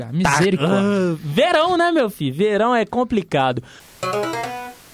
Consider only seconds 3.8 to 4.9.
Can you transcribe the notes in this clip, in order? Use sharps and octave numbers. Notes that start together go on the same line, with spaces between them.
F#3
G#3
E4
A#3
B3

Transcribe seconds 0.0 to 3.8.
Tá- Misericórdia. Ah, verão, né, meu filho? Verão é complicado.